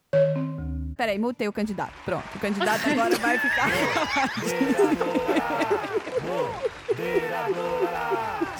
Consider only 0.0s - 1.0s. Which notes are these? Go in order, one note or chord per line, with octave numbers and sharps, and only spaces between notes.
D#3 C#5
C4
D2